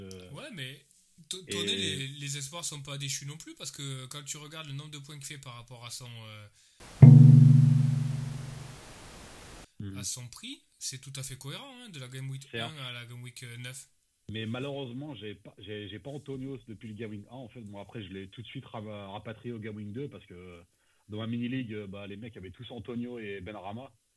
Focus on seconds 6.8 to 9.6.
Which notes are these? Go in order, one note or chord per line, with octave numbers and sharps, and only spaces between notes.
B2 D3 A#3